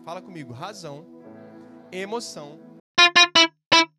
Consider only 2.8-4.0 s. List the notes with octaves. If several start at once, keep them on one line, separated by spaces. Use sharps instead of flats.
F4
F4
E4
E4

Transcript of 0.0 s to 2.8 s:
Fala comigo, razão, emoção